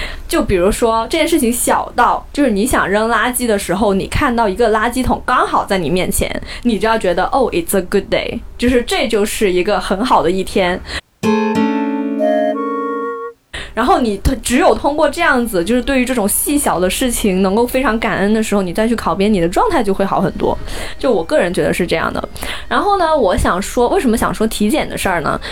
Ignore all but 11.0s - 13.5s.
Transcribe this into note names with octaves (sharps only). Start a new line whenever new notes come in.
A3 G#4 C5 A5
A3 C#4 D4
C#5 D#5 F5
A#4 C#6